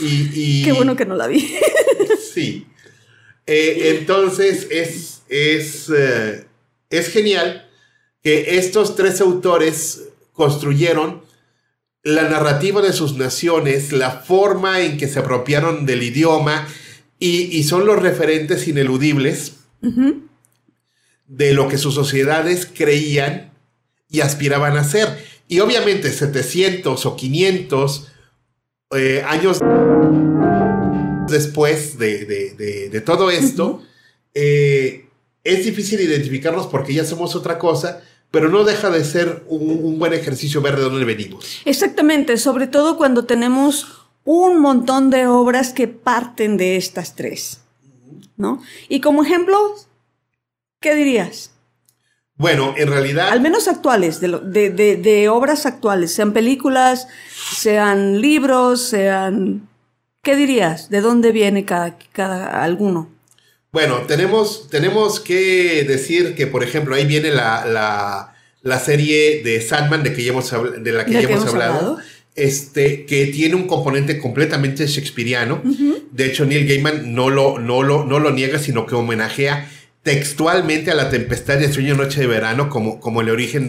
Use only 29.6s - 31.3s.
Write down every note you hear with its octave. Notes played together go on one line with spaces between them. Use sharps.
F#2 D3 F3 A#3 C4
B3
A#3
C#4 D#4
G2 D#3 G3
G#4
C2 A#2 G3 F4 G4
G4 A4
D2 D3 F#3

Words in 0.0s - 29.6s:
y, y- Qué bueno que no la vi. Sí. Eh, entonces es, es, eh, es genial que estos tres autores construyeron la narrativa de sus naciones, la forma en que se apropiaron del idioma y, y son los referentes ineludibles de lo que sus sociedades creían y aspiraban a ser. Y obviamente 700 o 500 eh, años